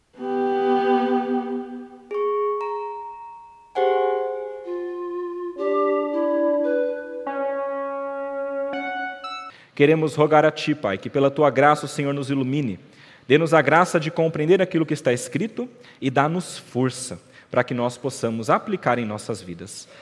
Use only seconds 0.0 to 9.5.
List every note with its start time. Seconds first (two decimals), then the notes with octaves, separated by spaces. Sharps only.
0.18 B3 G4
2.11 G#4 C#6
2.61 A#5
3.75 G4 G#4 C5 F#5 G#5
4.65 F4
5.58 D4 G4
6.13 E4
6.64 B4
7.26 C#4
8.73 F#5
9.24 E6